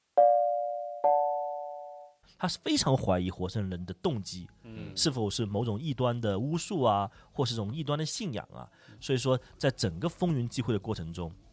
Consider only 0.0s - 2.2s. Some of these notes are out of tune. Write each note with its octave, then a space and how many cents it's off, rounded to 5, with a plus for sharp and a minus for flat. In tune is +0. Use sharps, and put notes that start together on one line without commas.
D5 +0 F5 +15
D5 -20 F#5 -20 A5 +0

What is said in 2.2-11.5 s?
他是非常怀疑活生人的动机，嗯是否是某种异端的巫术啊，或是这种异端的信仰啊。所以说，在整个风云际会的过程中，